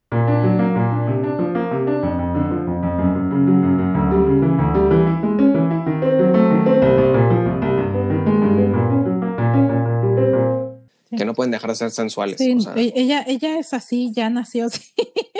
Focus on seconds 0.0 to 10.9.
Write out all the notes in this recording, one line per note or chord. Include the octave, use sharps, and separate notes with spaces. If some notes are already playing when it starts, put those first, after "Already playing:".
A#2
D4
F#3
A#3
A#2
D4
C3
D4
F3
A#3
C3
D4
F2
F2
D3
F3
F2
F2
F#2
F#2
C#3
F#3
F#2
F#2
D2
G3
C#3
E3
D2
G3
E3
E4
G#3
C#4
E3
E4
D#3
C4
F#3
A3
D#3
C4
C2
C2
A#2
F3
C2
C2
G2
B3
D#3
G#3
G2
B3
A#2
C#4
F#3
A#3
A#2
C#4
A#2
A#2
G3
C4
A#2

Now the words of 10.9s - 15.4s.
que no pueden dejar de ser sensuales. Sí, e-, ella, ella es así, ya nació así.